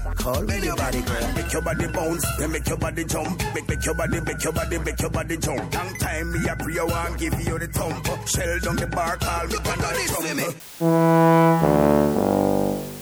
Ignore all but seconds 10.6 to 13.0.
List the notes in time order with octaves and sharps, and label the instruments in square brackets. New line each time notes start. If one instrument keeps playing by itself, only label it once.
[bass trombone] E3
D2
G1